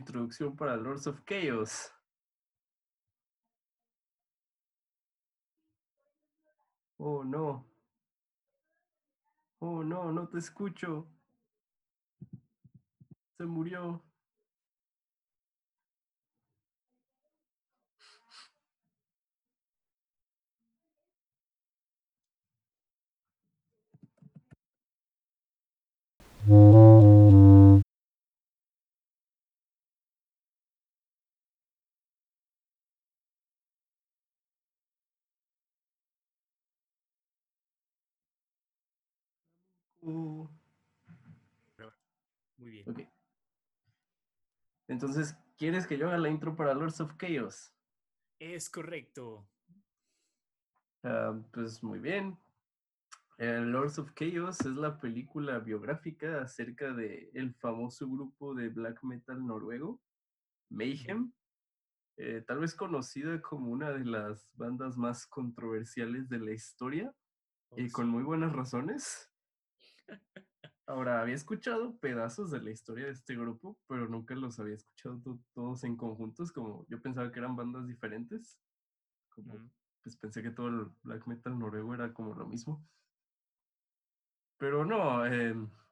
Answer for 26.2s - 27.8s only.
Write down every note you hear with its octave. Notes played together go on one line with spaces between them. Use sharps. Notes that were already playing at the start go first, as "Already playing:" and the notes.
G#2
A2
G#2
G2